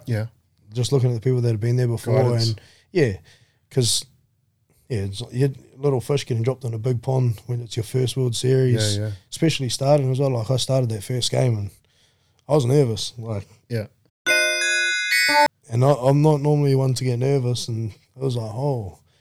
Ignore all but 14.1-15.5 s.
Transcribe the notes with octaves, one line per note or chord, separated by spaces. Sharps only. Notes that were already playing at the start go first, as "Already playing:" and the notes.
F4 C5 D#5 F#6 C7 D#7
G#6
A#6 B6 C#7
D4